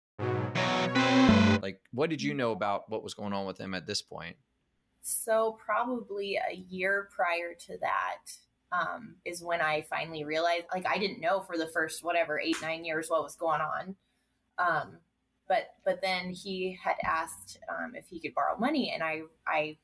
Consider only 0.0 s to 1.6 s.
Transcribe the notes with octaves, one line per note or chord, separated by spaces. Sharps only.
G#2 B2 F#3
E2 B2 F#3 C#5
C4 B4 C5
G2 A3